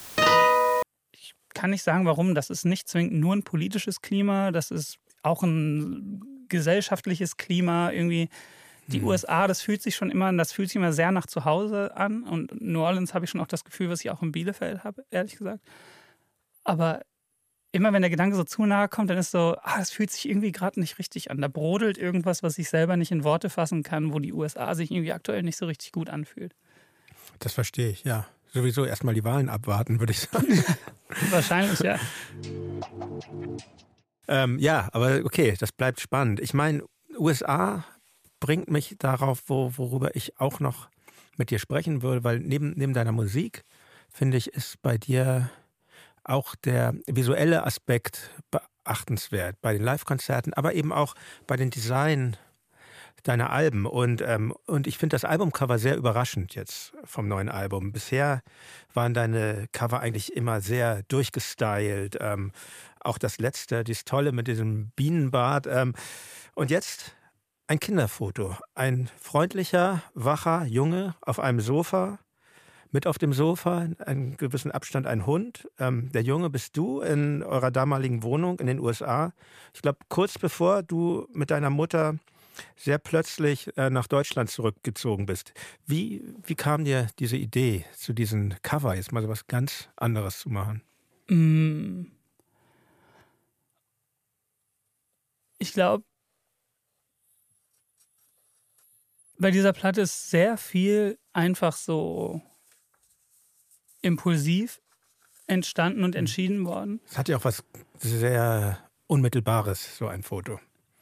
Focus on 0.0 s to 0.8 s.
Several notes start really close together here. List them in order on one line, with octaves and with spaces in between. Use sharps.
D#5 A#5 B4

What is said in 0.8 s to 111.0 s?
ich kann nicht sagen, warum. Das ist nicht zwingend nur ein politisches Klima, das ist auch ein gesellschaftliches Klima. Irgendwie, die mhm. USA, das fühlt sich schon immer, das fühlt sich immer sehr nach zu Hause an. Und New Orleans habe ich schon auch das Gefühl, was ich auch in Bielefeld habe, ehrlich gesagt. Aber immer wenn der Gedanke so zu nahe kommt, dann ist so, ah, es fühlt sich irgendwie gerade nicht richtig an. Da brodelt irgendwas, was ich selber nicht in Worte fassen kann, wo die USA sich irgendwie aktuell nicht so richtig gut anfühlt. Das verstehe ich, ja. Sowieso erstmal die Wahlen abwarten, würde ich sagen. Wahrscheinlich, ja. Ähm, ja, aber okay, das bleibt spannend. Ich meine, USA bringt mich darauf, wo, worüber ich auch noch mit dir sprechen würde, weil neben, neben deiner Musik, finde ich, ist bei dir auch der visuelle Aspekt beachtenswert bei den Live-Konzerten, aber eben auch bei den Design deiner Alben. Und, ähm, und ich finde das Albumcover sehr überraschend jetzt vom neuen Album. Bisher waren deine Cover eigentlich immer sehr durchgestylt. Ähm, auch das letzte, dieses tolle mit diesem Bienenbart. Ähm, und jetzt ein Kinderfoto. Ein freundlicher, wacher Junge auf einem Sofa. Mit auf dem Sofa, in einem gewissen Abstand ein Hund. Ähm, der Junge bist du in eurer damaligen Wohnung in den USA. Ich glaube, kurz bevor du mit deiner Mutter sehr plötzlich äh, nach Deutschland zurückgezogen bist. Wie, wie kam dir diese Idee zu diesem Cover, jetzt mal so was ganz anderes zu machen? Mm. Ich glaube, bei dieser Platte ist sehr viel einfach so impulsiv entstanden und mhm. entschieden worden. Es hat ja auch was sehr Unmittelbares, so ein Foto.